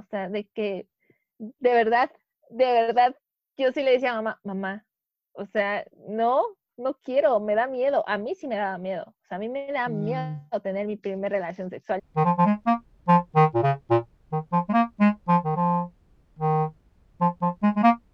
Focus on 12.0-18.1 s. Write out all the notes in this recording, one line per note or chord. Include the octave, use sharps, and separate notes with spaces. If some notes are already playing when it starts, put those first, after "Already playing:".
D#3
F3
F3
G#3
A#3
F3
D#3
A#2
C#3
A#2
D#3
F3
G#3
A#3
G#3
F3
D#3
F3
D#3
F3
F3
G#3
G#3
A#3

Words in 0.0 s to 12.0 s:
o sea, de que de verdad, de verdad, yo sí le decía a mamá, mamá, o sea, no, no quiero, me da miedo. A mí sí me daba miedo. O sea, a mí me da mm. miedo tener mi primera relación sexual.